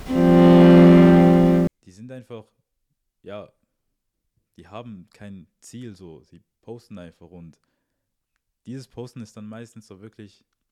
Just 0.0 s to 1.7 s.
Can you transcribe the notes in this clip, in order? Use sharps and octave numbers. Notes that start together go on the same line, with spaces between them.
F3 G3 C4